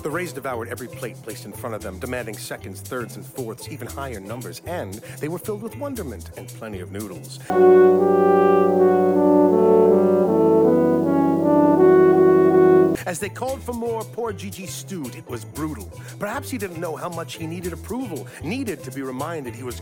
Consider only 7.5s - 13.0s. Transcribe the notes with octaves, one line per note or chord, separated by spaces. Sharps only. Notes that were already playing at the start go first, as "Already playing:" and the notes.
Already playing: G2 F#3 F#4
G4
F#4
D4
A3
G3
F#2 E3 G3 A3
B3
C#4
D4
F#4
F#4
F#4